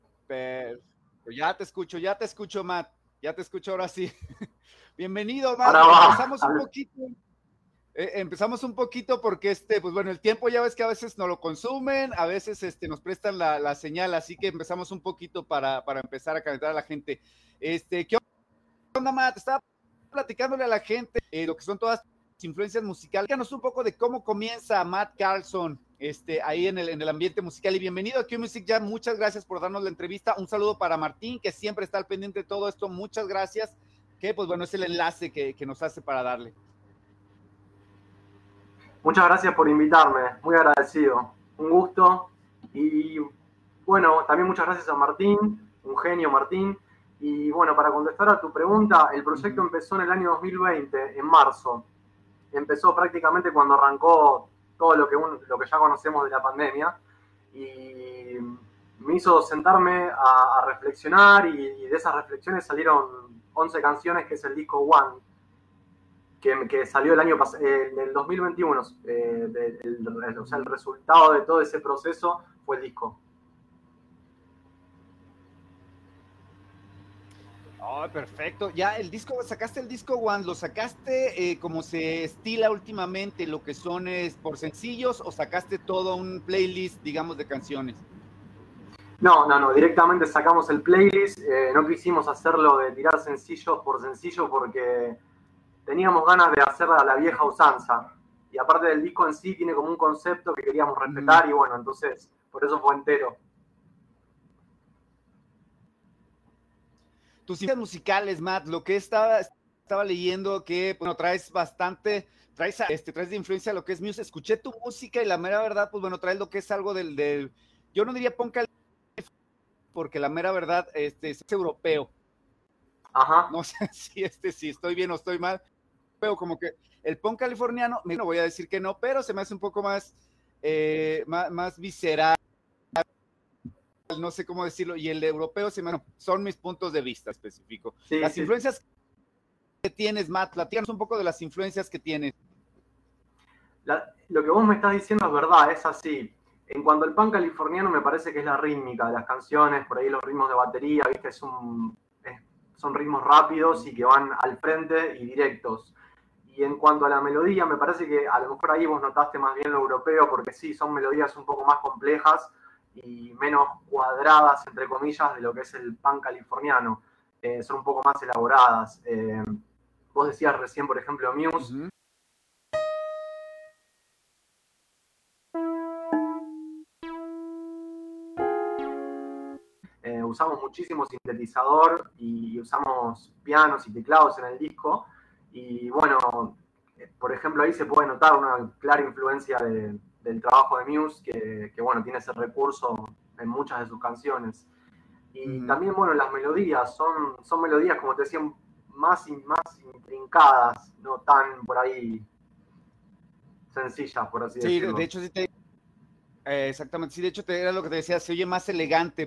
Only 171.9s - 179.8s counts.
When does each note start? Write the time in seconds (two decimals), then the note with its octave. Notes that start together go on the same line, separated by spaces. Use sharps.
172.73 D#5
175.54 E4
176.13 D#4
177.03 E4
178.37 F4 G#4 G5
178.79 C#4